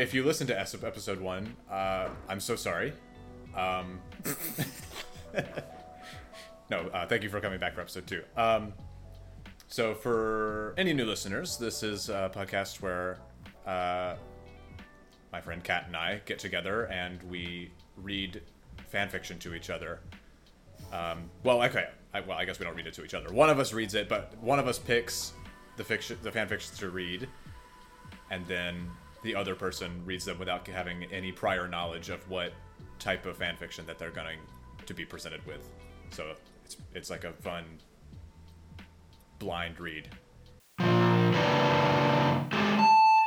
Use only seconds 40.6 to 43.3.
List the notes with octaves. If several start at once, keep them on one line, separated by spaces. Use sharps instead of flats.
A#2 F3
C#3 E3 F#3 A#3 D4 B4
G#3 G4 A4
A5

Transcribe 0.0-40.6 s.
if you listen to episode one, uh, I'm so sorry. Um, no, uh, thank you for coming back for episode two. Um, so, for any new listeners, this is a podcast where uh, my friend Kat and I get together and we read fan fiction to each other. Um, well, okay. I, well, I guess we don't read it to each other. One of us reads it, but one of us picks the fiction, the fan fiction to read, and then the other person reads them without having any prior knowledge of what type of fan fiction that they're going to be presented with. So it's it's like a fun blind read.